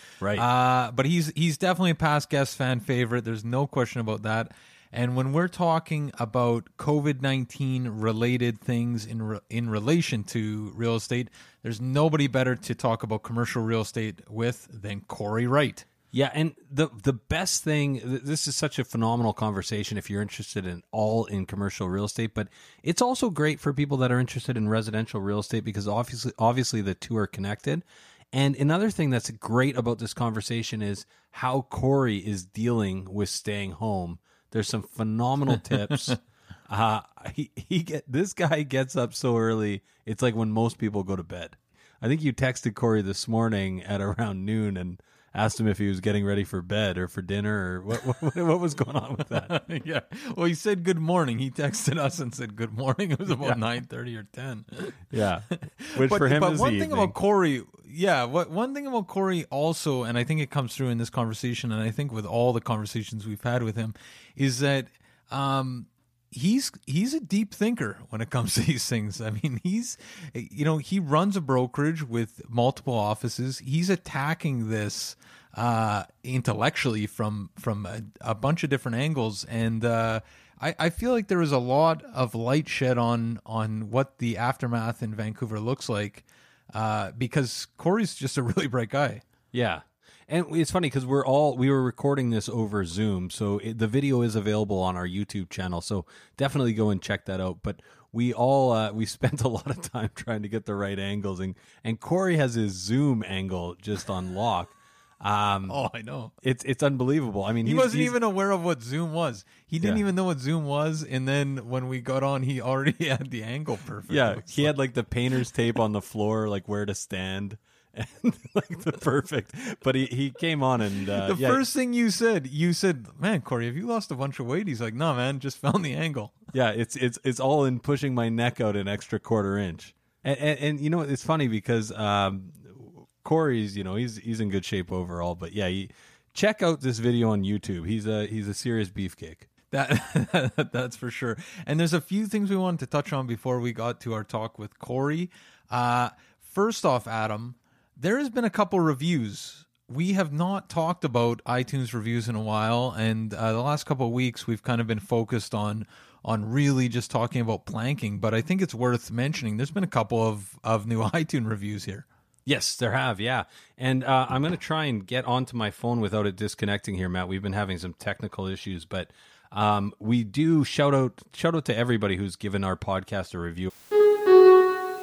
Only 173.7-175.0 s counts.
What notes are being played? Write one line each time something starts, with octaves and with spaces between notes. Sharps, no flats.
G#4
F#4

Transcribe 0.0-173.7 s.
Right. Uh, but he's he's definitely a past guest fan favorite. There's no question about that. And when we're talking about COVID 19 related things in, re- in relation to real estate, there's nobody better to talk about commercial real estate with than Corey Wright. Yeah, and the the best thing this is such a phenomenal conversation if you're interested in all in commercial real estate, but it's also great for people that are interested in residential real estate because obviously obviously the two are connected. And another thing that's great about this conversation is how Corey is dealing with staying home there's some phenomenal tips. Uh, he, he get this guy gets up so early. It's like when most people go to bed. I think you texted Corey this morning at around noon and asked him if he was getting ready for bed or for dinner or what what, what was going on with that. yeah. Well, he said good morning. He texted us and said good morning. It was about yeah. nine thirty or ten. Yeah. Which but, for him but is one thing evening. about Corey. Yeah. What one thing about Corey also, and I think it comes through in this conversation, and I think with all the conversations we've had with him, is that um, he's he's a deep thinker when it comes to these things. I mean, he's you know he runs a brokerage with multiple offices. He's attacking this uh, intellectually from from a, a, bunch of different angles, and uh, I, I feel like there is a lot of light shed on on what the aftermath in Vancouver looks like uh, because Corey's just a really bright guy. Yeah, and it's funny because we're all we were recording this over Zoom, so it, the video is available on our YouTube channel. So definitely go and check that out. But we all uh, we spent a lot of time trying to get the right angles, and and Corey has his Zoom angle just on lock. Um, oh, I know. It's it's unbelievable. I mean, he wasn't even aware of what Zoom was. He didn't Yeah. even know what Zoom was, and then when we got on, he already had the angle perfect. Yeah, he like- had like the painter's tape on the floor, like where to stand, and like the perfect. But he he came on and uh, the yeah, first thing you said. You said, "Man, Corey, have you lost a bunch of weight?" He's like, "No, man, just found the angle." yeah, it's it's it's all in pushing my neck out an extra quarter inch. And, and, and you know it's funny because um, Corey's you know he's he's in good shape overall, but yeah, he, check out this video on YouTube. He's a he's a serious beefcake. That that's for sure. And there's a few things we wanted to touch on before we got to our talk with Corey. Uh, first off, Adam, there has been a couple reviews. We have not talked about iTunes reviews in a while, and uh, the last couple of weeks we've kind of been focused on on really just talking about planking. But I think it's worth mentioning. There's been a couple of of new iTunes reviews here. Yes, there have, yeah. And uh, I'm going to try and get onto my phone without it disconnecting here, Matt. We've been having some technical issues, but um, we do shout out shout out to everybody who's given our podcast a review